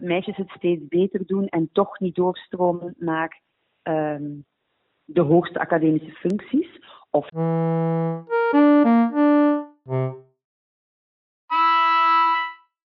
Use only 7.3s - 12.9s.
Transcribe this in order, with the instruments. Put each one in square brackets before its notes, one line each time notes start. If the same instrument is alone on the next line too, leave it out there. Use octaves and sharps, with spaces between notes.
[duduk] E3
A#4
D4
A#3
D4
C3
[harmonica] B5 E6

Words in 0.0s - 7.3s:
meisjes het steeds beter doen en toch niet doorstromen naar um, de hoogste academische functies? Of